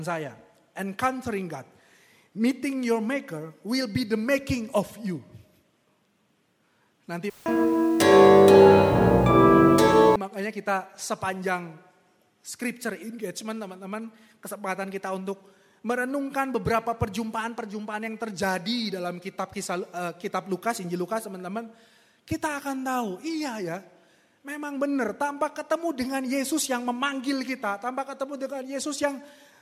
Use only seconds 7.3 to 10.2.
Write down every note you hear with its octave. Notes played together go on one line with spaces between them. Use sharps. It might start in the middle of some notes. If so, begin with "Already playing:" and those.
A#3 E4
G2 D3 C#5
D#2 C#4
B1 F2 A#2
G1 E4 D6
B1 A4 C#5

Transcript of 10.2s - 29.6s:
makanya kita sepanjang scripture engagement teman-teman. Kesempatan kita untuk merenungkan beberapa perjumpaan-perjumpaan yang terjadi dalam kitab kisah, uh, kitab Lukas, Injil Lukas teman-teman. Kita akan tahu, iya ya, memang benar tanpa ketemu dengan Yesus yang memanggil kita, tanpa ketemu dengan Yesus yang